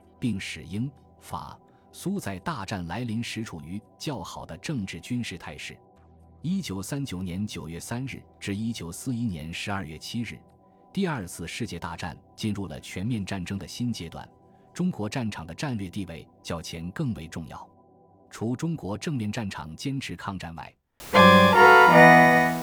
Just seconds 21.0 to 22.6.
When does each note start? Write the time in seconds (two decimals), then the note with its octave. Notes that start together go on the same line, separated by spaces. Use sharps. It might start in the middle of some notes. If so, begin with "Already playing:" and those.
21.13 G2 F#3 C5 D5 G#5 D6
21.56 F#4 A4 B4 F5 A#5 B5
21.91 E3 B3 D#5 F#5 A#6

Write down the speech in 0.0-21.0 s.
并使英法苏在大战来临时处于较好的政治军事态势。一九三九年九月三日至一九四一年十二月七日，第二次世界大战进入了全面战争的新阶段。中国战场的战略地位较前更为重要。除中国正面战场坚持抗战外，